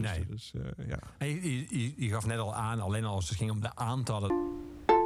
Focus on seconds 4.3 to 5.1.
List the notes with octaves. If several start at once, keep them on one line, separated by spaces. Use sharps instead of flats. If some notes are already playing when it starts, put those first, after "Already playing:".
Already playing: D4 F4
F4 A4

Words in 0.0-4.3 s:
Dus, Nee. dus ja. Je, je- je, je gaf net al aan, alleen al als het ging om de aantallen...